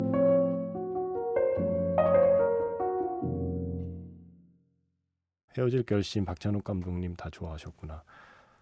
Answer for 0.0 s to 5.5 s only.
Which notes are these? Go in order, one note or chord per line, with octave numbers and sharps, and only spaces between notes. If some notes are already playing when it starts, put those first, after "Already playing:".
Already playing: A2 F3 C4
C#5
F#4
F#4
A#4
C5
F#2 F3 A3 C#4 C#5
D#5
C#5
C5
C#5
A#4
A#4
F#4
F4
F2 C3 D#3 A#3 C#4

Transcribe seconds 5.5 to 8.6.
헤어질 결심 박찬욱 감독님 다 좋아하셨구나.